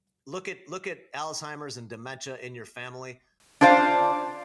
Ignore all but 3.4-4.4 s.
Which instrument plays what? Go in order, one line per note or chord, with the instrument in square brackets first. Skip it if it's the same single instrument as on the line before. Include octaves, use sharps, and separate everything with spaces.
[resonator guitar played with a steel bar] D4 F4 C5 D5 F5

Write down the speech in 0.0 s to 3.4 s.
look at look at Alzheimer's and dementia in your family